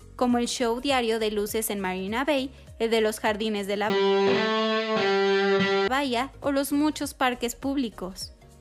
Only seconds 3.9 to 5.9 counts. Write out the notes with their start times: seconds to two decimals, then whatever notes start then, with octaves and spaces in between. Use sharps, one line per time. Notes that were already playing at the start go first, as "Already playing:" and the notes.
Already playing: G3
4.27 B3
4.33 A3
4.96 G3
5.60 G3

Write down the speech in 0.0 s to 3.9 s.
como el show diario de luces en Marina Bay, el de los jardines de la